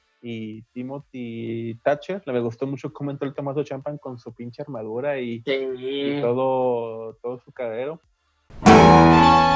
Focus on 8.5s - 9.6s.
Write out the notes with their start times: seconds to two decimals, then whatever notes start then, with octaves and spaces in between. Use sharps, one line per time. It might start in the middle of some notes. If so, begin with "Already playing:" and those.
8.66 E2 G3 A3 E4 A#4 F#5 G#5
9.10 C#4 A5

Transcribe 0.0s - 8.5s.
y Timothy Thatcher. Me gustó mucho cómo entró el Tomaso Champa con su pinche armadura y, todo, todo su cadero.